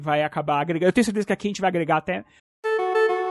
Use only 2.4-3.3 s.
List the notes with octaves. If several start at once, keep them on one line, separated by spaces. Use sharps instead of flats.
A4
F#4
A4
F#4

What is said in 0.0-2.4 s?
vai acabar agregando. Eu tenho certeza que aqui a gente vai agregar até